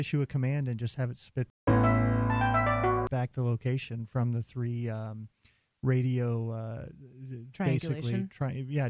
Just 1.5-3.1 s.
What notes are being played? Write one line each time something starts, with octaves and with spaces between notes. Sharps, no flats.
A1 A2 E3 B3 C#5
E5
A5
G5
E5
D5
F#4